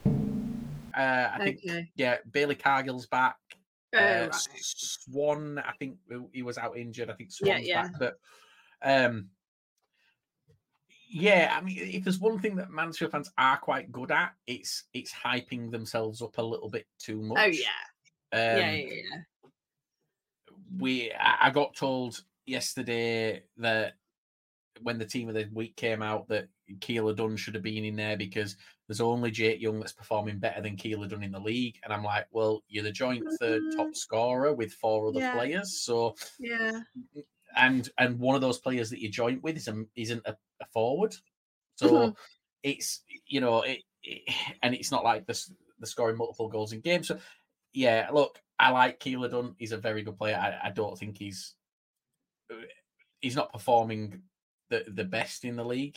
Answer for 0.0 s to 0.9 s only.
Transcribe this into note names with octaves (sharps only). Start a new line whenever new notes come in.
D3 G#3 A#3 C4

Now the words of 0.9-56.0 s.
Uh, I think yeah, Bailey Cargill's back. Oh, Uh, right. Swan, I think he was out injured. I think Swan's yeah. back, but um, yeah. I mean, if there's one thing that Mansfield fans are quite good at, it's it's hyping themselves up a little bit too much. Oh yeah. Um, yeah, yeah, yeah. we I got told yesterday that when the team of the week came out that Keillor-Dunn should have been in there because there's only Jake Young that's performing better than Keillor-Dunn in the league. And I'm like, well, you're the joint third top scorer with four other Yeah. players. So Yeah. and and one of those players that you joint with isn't isn't a, a forward. So Mhm. it's you know it, it- and it's not like this the scoring multiple goals in games. So yeah, look, I like Keillor-Dunn. He's a very good player. I, I don't think he's he's not performing the the best in the league.